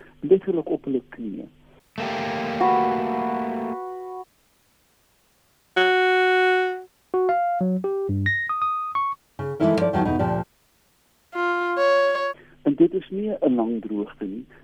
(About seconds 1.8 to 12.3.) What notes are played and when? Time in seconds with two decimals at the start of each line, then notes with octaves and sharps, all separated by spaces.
1.98 A3 A#3 G4
2.61 F#4 B4
5.77 F#4
7.14 F#4
7.29 F5
7.61 F#3
7.84 G4
8.09 G2
8.26 A#6
8.49 D#6
8.62 D#6
8.95 C#6
9.39 C#3
9.60 E3 G#3 A#3 E4 A4 A#4
9.77 F3 D5
9.93 E2 D#3 F3 F#3
10.05 E2 B2 D#4
10.19 D2 A#2 F3 G4 D5
11.34 F4
11.78 C#5